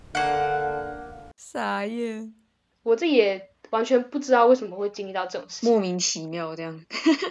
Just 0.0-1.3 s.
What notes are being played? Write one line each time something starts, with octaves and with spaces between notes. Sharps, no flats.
D3 A#3 F#5